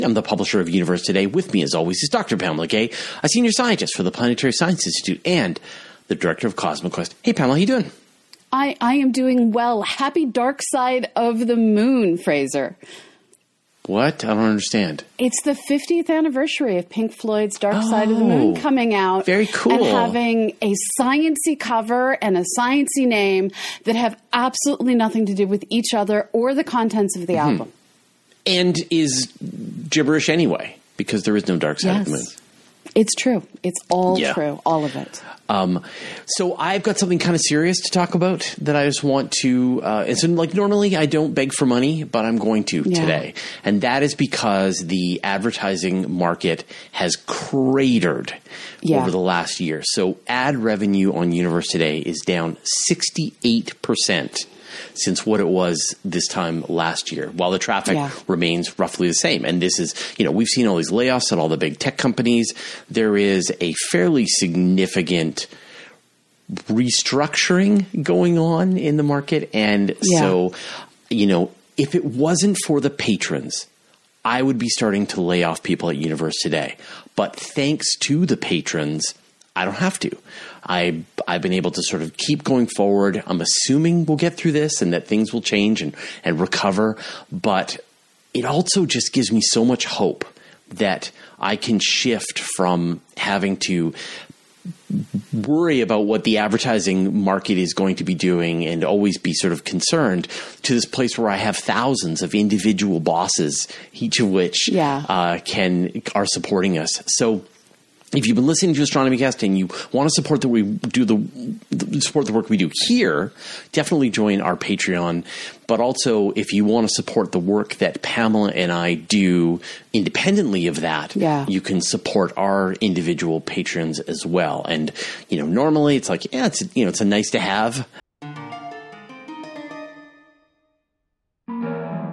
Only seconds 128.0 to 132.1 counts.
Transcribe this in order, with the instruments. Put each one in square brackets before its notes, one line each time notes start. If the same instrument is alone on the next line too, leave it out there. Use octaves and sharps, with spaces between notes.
[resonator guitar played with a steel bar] D3
A#2
F5
A4
G#3
C4
D#4
D#5
D4
D#5
[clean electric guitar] A#3 B5
[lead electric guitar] E2 [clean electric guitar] A#4 C#5
[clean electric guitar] E3 F3 G#3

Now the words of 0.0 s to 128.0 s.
I'm the publisher of Universe Today. With me, as always, is Dr. Pamela Gay, a senior scientist for the Planetary Science Institute and the director of CosmoQuest. Hey, Pamela, how you doing? I, I am doing well. Happy dark side of the moon, Fraser. What? I don't understand. It's the 50th anniversary of Pink Floyd's Dark Side of the Moon Oh, coming out. very cool. And having a sciency cover and a sciency name that have absolutely nothing to do with each other or the contents of the Mm-hmm. album. And is gibberish anyway, because there is no dark side of the moon. It's true. It's all Yeah. true. All of it. Um, so I've got something kind of serious to talk about that I just want to. Uh, and so, like normally, I don't beg for money, but I'm going to Yeah. today, and that is because the advertising market has cratered Yeah. over the last year. So ad revenue on Universe today is down 68 percent. Since what it was this time last year, while the traffic Yeah. remains roughly the same. And this is, you know, we've seen all these layoffs at all the big tech companies. There is a fairly significant restructuring going on in the market. And Yeah. so, you know, if it wasn't for the patrons, I would be starting to lay off people at Universe today. But thanks to the patrons, I don't have to. I I've been able to sort of keep going forward. I'm assuming we'll get through this and that things will change and and recover, but it also just gives me so much hope that I can shift from having to worry about what the advertising market is going to be doing and always be sort of concerned to this place where I have thousands of individual bosses, each of which Yeah. uh, can are supporting us. So if you've been listening to Astronomy Cast and you want to support that we do the, support the work we do here, definitely join our Patreon. But also, if you want to support the work that Pamela and I do independently of that, Yeah. you can support our individual patrons as well. And you know, normally it's like, yeah, it's you know, it's a nice to have,